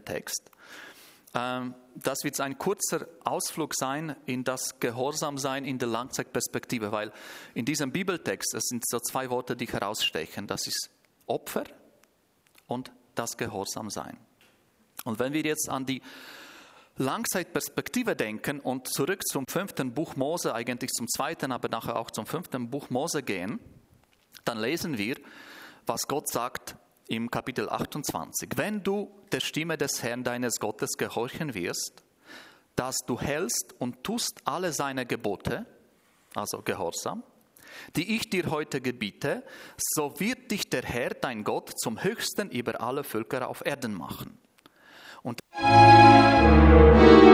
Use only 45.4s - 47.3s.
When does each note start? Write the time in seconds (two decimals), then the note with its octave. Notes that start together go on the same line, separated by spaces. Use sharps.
45.57 A1 C#4 E4 F4 G#5
46.38 D2 D#3 E3
46.94 A3 A#3 D#4 E4 F#4 G4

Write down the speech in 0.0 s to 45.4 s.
Text. Ähm, das wird ein kurzer Ausflug sein in das Gehorsamsein in der Langzeitperspektive, weil in diesem Bibeltext, es sind so zwei Worte, die herausstechen. Das ist Opfer und das Gehorsamsein. Und wenn wir jetzt an die Langzeitperspektive denken und zurück zum fünften Buch Mose, eigentlich zum zweiten, aber nachher auch zum fünften Buch Mose gehen, dann lesen wir, was Gott sagt im Kapitel 28. Wenn du der Stimme des Herrn deines Gottes gehorchen wirst, dass du hältst und tust alle seine Gebote, also Gehorsam, die ich dir heute gebiete, so wird dich der Herr, dein Gott, zum Höchsten über alle Völker auf Erden machen. Und